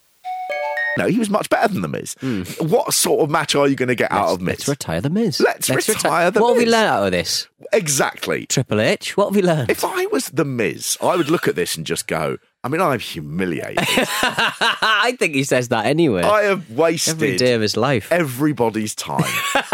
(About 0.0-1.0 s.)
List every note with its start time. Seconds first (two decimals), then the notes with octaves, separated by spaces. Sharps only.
0.24 F#5
0.50 D5 C#7
0.62 A5
0.77 D5 A#6